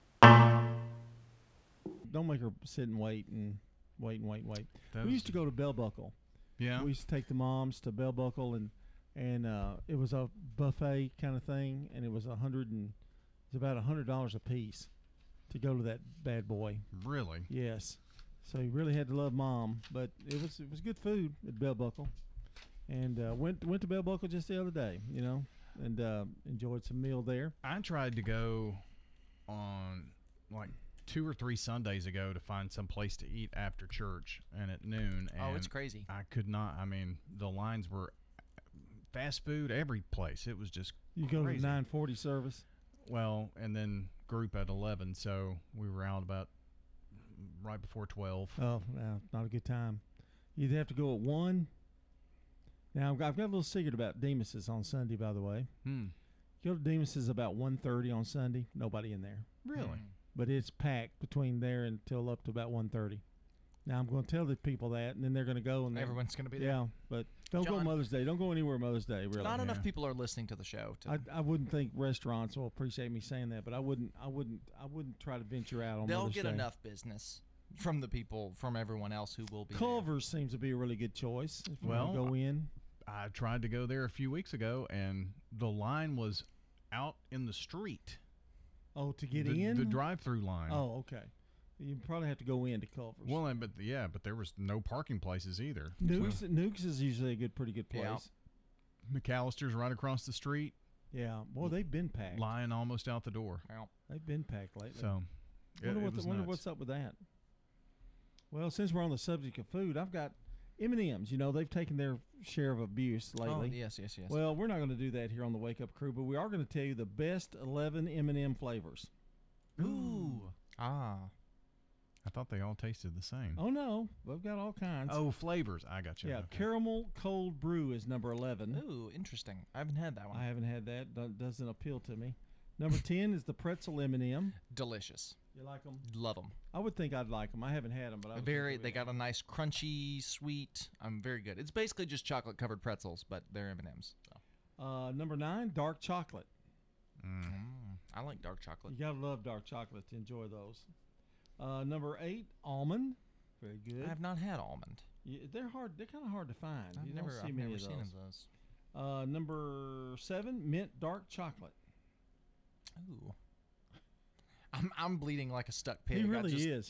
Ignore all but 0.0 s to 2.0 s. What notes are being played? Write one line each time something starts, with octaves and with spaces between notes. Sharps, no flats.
A#2 A3